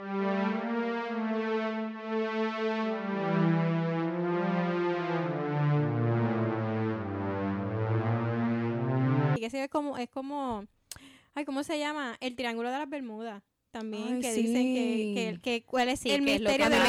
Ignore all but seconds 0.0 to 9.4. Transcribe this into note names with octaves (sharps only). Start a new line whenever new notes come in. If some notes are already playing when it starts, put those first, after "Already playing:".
Already playing: G3
A3
A#3
A3
A3
G3
E3
E3
F3
G3
F3
E3
D3
A#2
A2
A2
G2
A2
A#2
C3
D3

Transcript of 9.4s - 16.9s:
y qué sé yo, es como, es como, ay, ¿cómo se llama? El Triángulo de las Bermudas. También, Ay, que sí. dicen que, que, que cuál es Sí, el que es lo misterio que de me